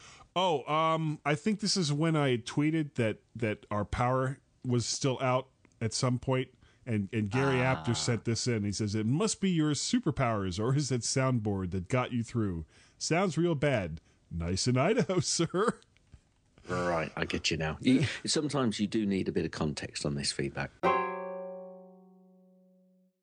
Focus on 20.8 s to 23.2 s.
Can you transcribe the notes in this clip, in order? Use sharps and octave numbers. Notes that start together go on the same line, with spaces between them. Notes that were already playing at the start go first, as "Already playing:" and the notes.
F#3 G4 C5 C#5